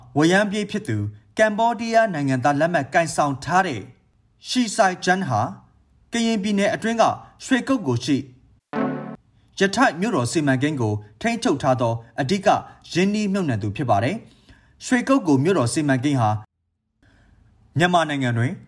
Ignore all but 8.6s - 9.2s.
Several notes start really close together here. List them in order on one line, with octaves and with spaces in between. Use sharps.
D3 A3 C4 F#3